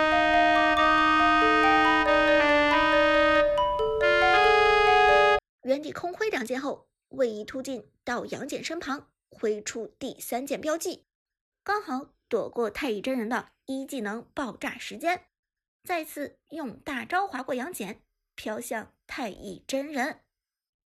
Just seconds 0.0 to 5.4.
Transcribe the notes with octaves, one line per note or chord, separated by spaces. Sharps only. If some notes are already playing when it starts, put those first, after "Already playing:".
Already playing: D#4
F5
F5
D6
D#4 D6
D6
F5
A4
G5
B5
D#4 D5
D5
D4
D5
D#4 B5
D5
D5
D5
B5
A4
F4 D5
F#5
G#4
A4
A4
F#5
D5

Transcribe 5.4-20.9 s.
原地空挥两剑后，位移突进到杨戬身旁，挥出第三剑标记，刚好躲过太乙真人的一技能爆炸时间，再次用大招划过杨戬，飘向太乙真人。